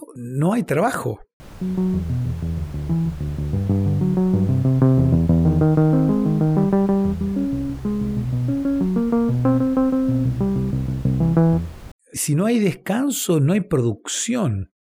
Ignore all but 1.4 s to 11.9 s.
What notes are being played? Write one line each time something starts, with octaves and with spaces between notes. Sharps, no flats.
F#3
F#3
E2
B2
E2
E2
D2
D2
E3
D2
D2
D2
G2
G2
D3
F#3
F#3
G2
C3
C3
C3
E2
E2
E2
D#3
D#3
D#3
C4
G#3
D#3
D#3
G3
G3
G3
E2
G3
C#4
C2
C2
G#3
C2
B2
B2
C#4
C#4
F#3
A#3
A#3
B2
C4
C4
C4
C4
B2
C2
G3
C2
C2
C2
C2
E3
E3
E2